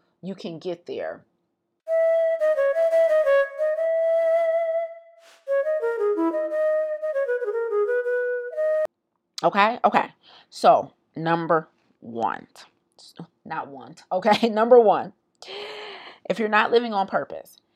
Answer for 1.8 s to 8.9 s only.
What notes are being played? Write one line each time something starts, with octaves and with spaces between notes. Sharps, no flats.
E5
D#5
C#5
E5
E5
D#5
C#5
D#5
E5
C#5
D#5
A#4
G#4
E4
D#5
D#5
D#5
C#5
B4
B4
G#4
A#4
G#4
B4
B4
E5
D#5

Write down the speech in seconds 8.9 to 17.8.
Okay? Okay. So, number one, not one. Okay? Number one, if you're not living on purpose,